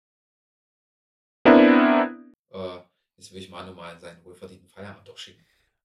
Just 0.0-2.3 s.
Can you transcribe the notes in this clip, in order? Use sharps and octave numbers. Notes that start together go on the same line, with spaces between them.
B3 C4 D4 E4 A#4